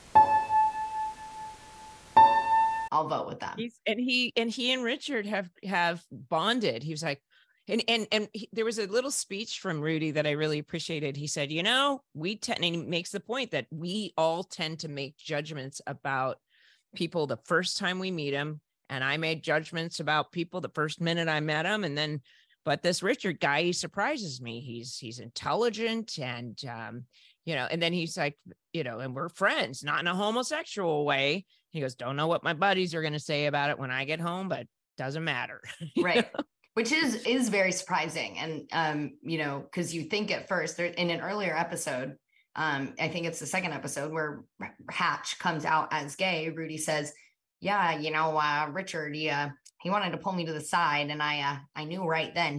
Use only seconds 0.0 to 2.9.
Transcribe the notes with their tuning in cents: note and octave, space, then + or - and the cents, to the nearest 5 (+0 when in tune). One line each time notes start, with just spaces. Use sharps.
A5 -25
A5 +20